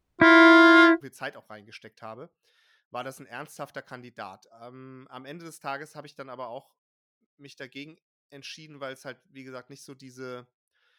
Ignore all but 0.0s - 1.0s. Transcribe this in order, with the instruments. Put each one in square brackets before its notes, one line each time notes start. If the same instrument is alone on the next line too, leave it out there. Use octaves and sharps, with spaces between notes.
[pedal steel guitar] E4 [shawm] F4